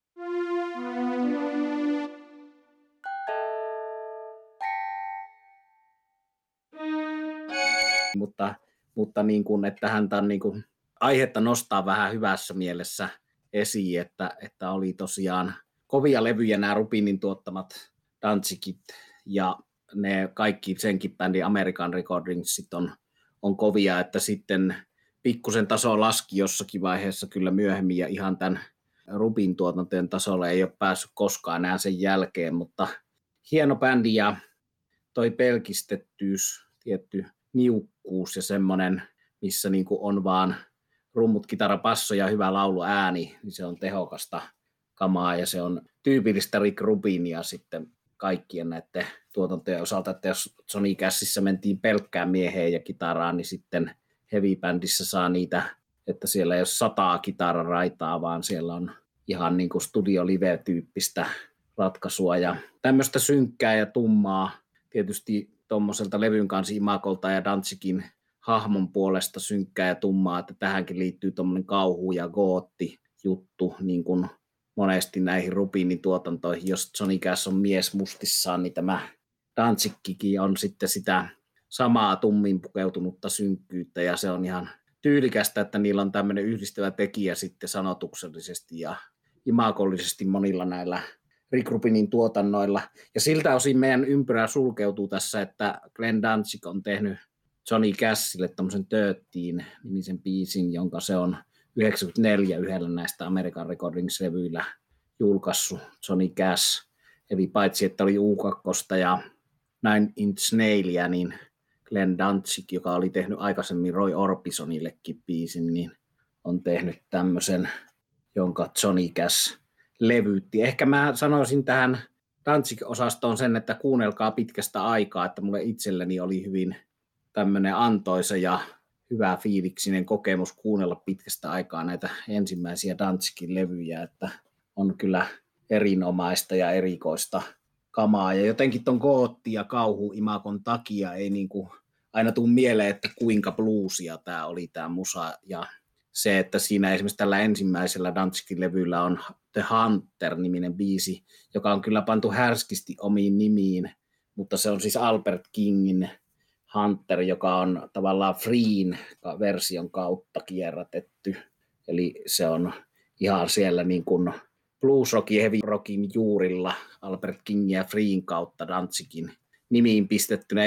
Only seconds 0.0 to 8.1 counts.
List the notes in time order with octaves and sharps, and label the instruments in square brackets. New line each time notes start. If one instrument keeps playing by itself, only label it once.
[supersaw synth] F4
B3
D4
[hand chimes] G5 F#6
A4 D#5 E5 A5 G#6
G5 A5 A#6 B6 C#7
[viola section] D#4
[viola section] C#5 F#5 G#5 [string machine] C#7